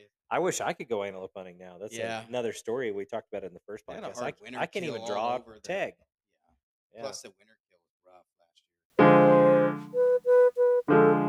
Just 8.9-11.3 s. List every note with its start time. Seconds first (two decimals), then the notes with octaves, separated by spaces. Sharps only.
8.99 D3 F3 G#3 C5
9.94 B4
10.26 B4
10.57 B4
10.88 D3 F3 G#3 A4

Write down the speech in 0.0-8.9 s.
I wish I could go antelope hunting now. That's Yeah. another story we talked about in the first a podcast. I, hard c- winter I can't even draw a the- tag. Yeah. Yeah, Plus, the winter kill was rough last